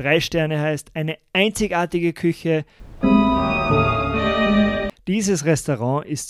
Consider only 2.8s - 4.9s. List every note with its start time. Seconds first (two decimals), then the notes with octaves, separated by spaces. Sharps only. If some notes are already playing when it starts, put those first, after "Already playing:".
3.03 A#1 G3 G#3 C4 E5 B5 D#6
3.36 D#2 F#3 G4
3.69 A2 D3 C#4 A4 F5
4.13 A3 G4 D5 D#5
4.46 G1 G#3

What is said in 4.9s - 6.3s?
dieses Restaurant ist